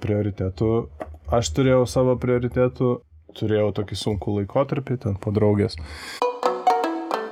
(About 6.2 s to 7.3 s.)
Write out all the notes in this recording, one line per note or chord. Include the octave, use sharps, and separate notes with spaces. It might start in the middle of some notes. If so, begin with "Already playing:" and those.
B4
F#3 B3
A#4 F#5
E4
G3 A3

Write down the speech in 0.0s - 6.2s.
prioritetų, aš turėjau savo prioritetų, turėjau tokį sunkų laikotarpį ten po draugės